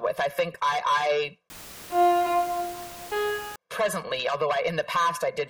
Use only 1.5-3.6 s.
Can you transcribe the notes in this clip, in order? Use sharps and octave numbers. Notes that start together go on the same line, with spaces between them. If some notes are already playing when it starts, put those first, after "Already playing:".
F4
G#4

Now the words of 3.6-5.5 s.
presently although i in the past i did